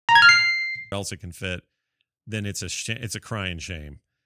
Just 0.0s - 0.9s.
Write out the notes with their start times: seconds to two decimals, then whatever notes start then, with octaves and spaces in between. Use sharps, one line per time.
0.09 A#5
0.15 G#6
0.22 F6
0.29 C7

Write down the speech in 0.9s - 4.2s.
else it can fit, then it's a sh- it's a crying shame